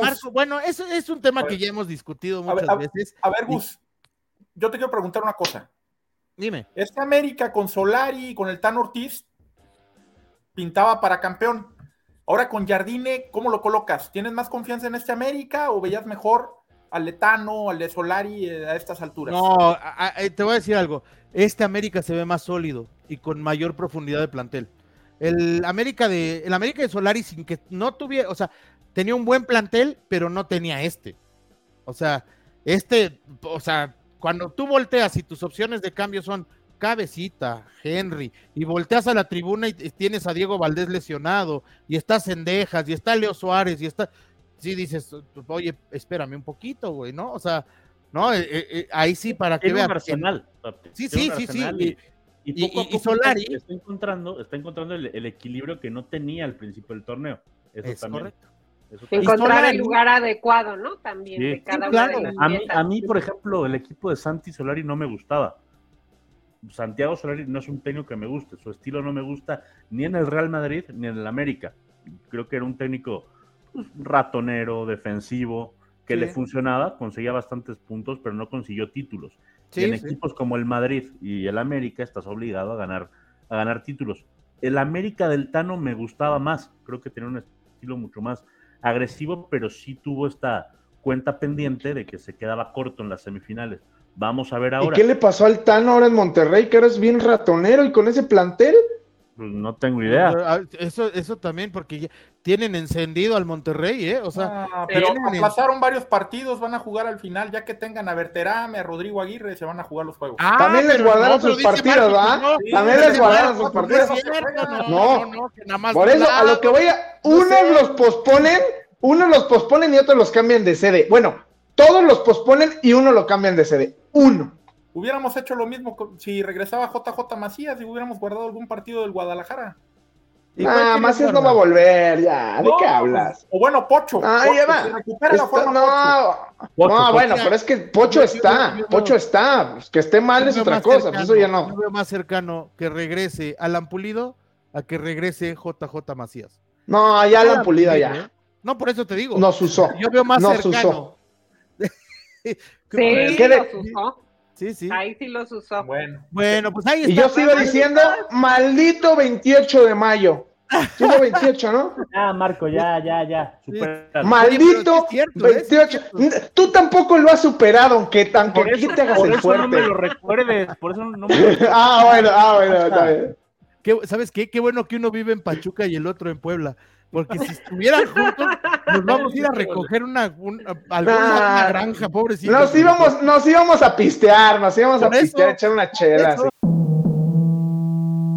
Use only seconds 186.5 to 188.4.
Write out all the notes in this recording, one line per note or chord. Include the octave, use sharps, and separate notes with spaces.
E3
D#3
D#3
E3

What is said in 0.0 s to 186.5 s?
Marco, bueno, eso es un tema que ya hemos discutido A ver, muchas a- veces. A ver, Gus, yo te quiero preguntar una cosa. Dime. Este América con Solari y con el Tan Ortiz pintaba para campeón. Ahora con Jardine, ¿cómo lo colocas? ¿Tienes más confianza en este América o veías mejor al Letano, al de Solari eh, a estas alturas? No, a- te voy a decir algo. Este América se ve más sólido y con mayor profundidad de plantel. El América de, el América de Solari sin que no tuviera, o sea, tenía un buen plantel, pero no tenía este. O sea, este, o sea, cuando tú volteas y tus opciones de cambio son Cabecita, Henry, y volteas a la tribuna y tienes a Diego Valdés lesionado, y está Cendejas, y está Leo Suárez, y está, sí dices, oye, espérame un poquito, güey, ¿no? O sea, no, Eh, eh, eh, ahí sí para que veas. Sí, sí, sí, sí, y- Y, y y- poco a y- y poco Solari- está encontrando, está encontrando el, el equilibrio que no tenía al principio del torneo. Eso Es también. correcto. eso Y también. Encontrar el lugar adecuado, ¿no? También Sí. de cada Sí, una claro. de las A mí, a mí, por ejemplo, el equipo de Santi Solari no me gustaba. Santiago Solari no es un técnico que me guste, su estilo no me gusta ni en el Real Madrid ni en el América. Creo que era un técnico pues, ratonero, defensivo, que Sí. le funcionaba, conseguía bastantes puntos, pero no consiguió títulos. Sí, y en sí. equipos como el Madrid y el América estás obligado a ganar, a ganar títulos. El América del Tano me gustaba más, creo que tenía un estilo mucho más agresivo, pero sí tuvo esta cuenta pendiente de que se quedaba corto en las semifinales. Vamos a ver ¿Y ahora. qué le pasó al Tano ahora en Monterrey? Que eres bien ratonero y con ese plantel. Pues no tengo idea. Eso, eso también, porque ya tienen encendido al Monterrey, ¿eh? O sea, Ah, pero en- aplazaron varios partidos, van a jugar al final, ya que tengan a Berterame, a Rodrigo Aguirre, se van a jugar los juegos. Ah, También les guardaron no, sus no. Sí, También les guardaron sus partidos. No es no, No. no, no, que nada más Por eso, a lo que voy a. Unos sé. los posponen, unos los posponen y otros los cambian de sede. Bueno, todos los posponen y uno lo cambian de sede. Uno. Hubiéramos hecho lo mismo con- si regresaba JJ Macías y hubiéramos guardado algún partido del Guadalajara. Ah, Macías no va a volver, ya. ¿De No, qué hablas? O bueno, Pocho. Ah, Pocho, ya va. recupera la forma no, Pocho, no, Pocho. bueno, pero es que Pocho está, Pocho está. Pues que esté mal es otra cosa, pues eso ya no. Yo veo más cercano que regrese Alan Pulido a que regrese JJ Macías. No, ya la Alan pulido ¿eh? ya. No, por eso te digo. Nos usó. Yo veo más Nos cercano. Sí, ¿Qué de- los usó. Sí, sí. Ahí sí los usó. Bueno, Bueno, pues ahí está. Y yo sigo diciendo, maldito 28 de mayo. Sigo 28, ¿no? Ah, Marco, ya, ya, ya. Maldito sí es cierto, ¿eh? Sí es 28. Tú tampoco lo has superado, aunque, aunque Por aquí eso, te hagas por el eso no me lo recuerdes, por eso no me lo Ah, bueno, ah, bueno, está bien. Qué- ¿Sabes qué? Qué bueno que uno vive en Pachuca y el otro en Puebla. Porque si estuvieran juntos, nos vamos a ir a recoger una, un- alguna Ah, una granja, pobrecito. Nos íbamos, nos íbamos a pistear, nos íbamos a pistear, a echar unas chelas eso.